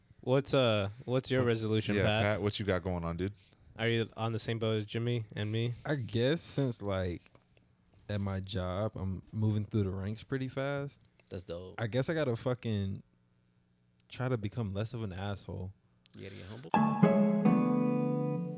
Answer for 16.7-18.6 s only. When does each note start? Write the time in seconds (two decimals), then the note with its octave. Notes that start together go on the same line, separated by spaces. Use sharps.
16.74 D2 F3 A3 G#5 A5
17.02 F3 G#3 G#4 C#5 D5 E5
17.45 D3 F3 A3 B3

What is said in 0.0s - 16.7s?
what's uh, what's your resolution, yeah, Pat? Pat. What you got going on, dude? Are you on the same boat as Jimmy and me? I guess since like at my job, I'm moving through the ranks pretty fast. That's dope. I guess I gotta fucking try to become less of an asshole. You gotta get humble.